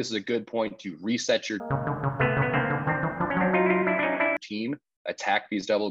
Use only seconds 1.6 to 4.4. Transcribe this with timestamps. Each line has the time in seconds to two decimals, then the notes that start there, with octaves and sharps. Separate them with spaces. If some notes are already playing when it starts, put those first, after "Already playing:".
Already playing: G#3 A#3
1.70 C#3
1.87 D3
2.04 C#3
2.20 C3 A3 B3
2.37 C#3
2.42 B3
2.54 D3 A#3 C4
2.70 D3
2.87 D#3 C4 D4
3.03 E3
3.20 F3 D4
3.30 C#4
3.37 F#3 C4 D4
3.53 D#4 F4
3.66 E4
3.70 D#4 F4
3.87 D4 E4
3.99 D4
4.03 C#4 D#4
4.20 D4 E4